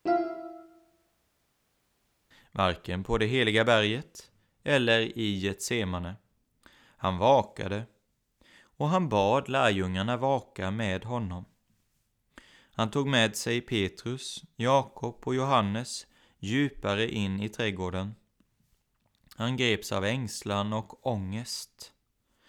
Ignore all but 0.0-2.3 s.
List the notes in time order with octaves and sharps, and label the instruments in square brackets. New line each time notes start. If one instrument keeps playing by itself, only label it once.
[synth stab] E4 F4 E5 F5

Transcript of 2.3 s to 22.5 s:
varken på det heliga berget eller i Getsemane. Han vakade, och han bad lärjungarna vaka med honom. Han tog med sig Petrus, Jakob och Johannes djupare in i trädgården. Han greps av ängslan och ångest.